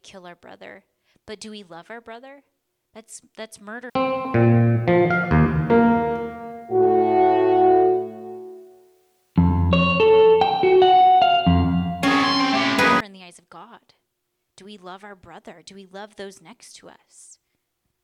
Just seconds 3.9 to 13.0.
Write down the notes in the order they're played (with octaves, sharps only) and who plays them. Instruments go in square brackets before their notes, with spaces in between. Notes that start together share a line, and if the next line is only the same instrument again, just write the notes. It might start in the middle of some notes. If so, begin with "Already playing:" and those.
[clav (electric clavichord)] C4
A#2
F3
F5
D#2
[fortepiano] A#3
[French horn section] A2 F#4
[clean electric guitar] F2
C#5
A4
G5
F#4
F#5
F5
F2
[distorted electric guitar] C4 G#4 [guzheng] C#4
[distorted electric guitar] C6
C4
A3 G4
[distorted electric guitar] F#3 A#3 [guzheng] G#4 B4